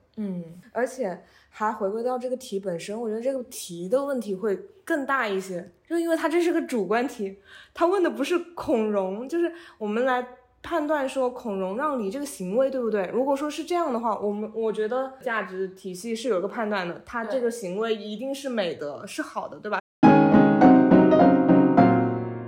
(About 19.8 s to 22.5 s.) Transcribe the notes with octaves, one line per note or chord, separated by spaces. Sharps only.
D#3 G#3 C#4 G#5
D#3 G#3 C#4
C3 F#3 C4 D#4 F#5
C3 F#3 C4 D#4
D#5
C#3 F#3 C4 D#4 F5
C#3 F#3 C4 D#4
A#2 F#3 C4 F5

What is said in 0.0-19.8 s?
嗯，而且还回归到这个题本身，我觉得这个题的问题会更大一些，就因为它这是个主观题，它问的不是孔融，就是我们来判断说孔融让梨这个行为对不对？如果说是这样的话，我们我觉得价值体系是有一个判断的，他这个行为一定是美德，是好的，对吧？